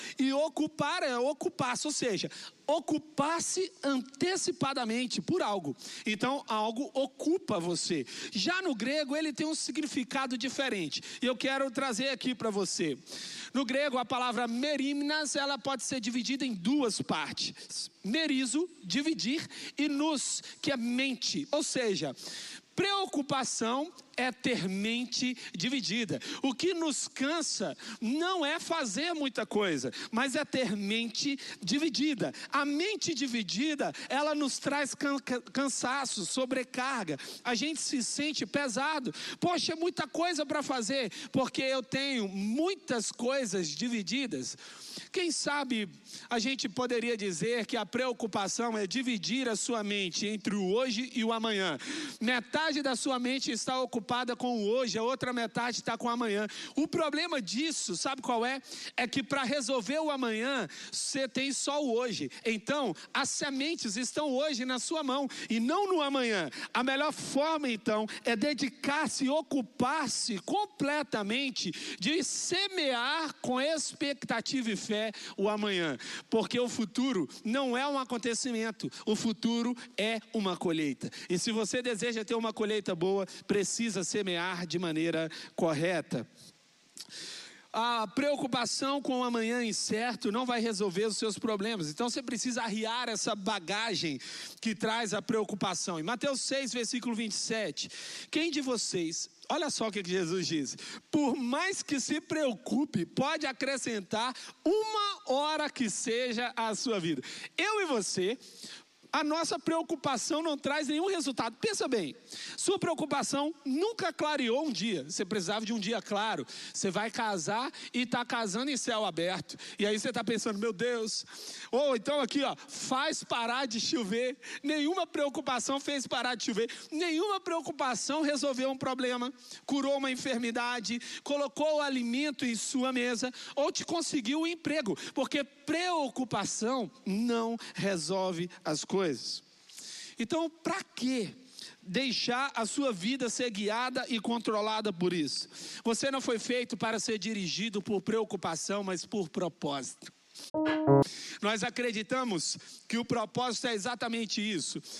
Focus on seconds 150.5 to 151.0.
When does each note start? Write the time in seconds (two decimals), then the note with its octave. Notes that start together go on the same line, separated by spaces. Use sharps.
150.54 D#4
150.87 C#3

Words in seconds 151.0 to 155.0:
Nós acreditamos que o propósito é exatamente isso.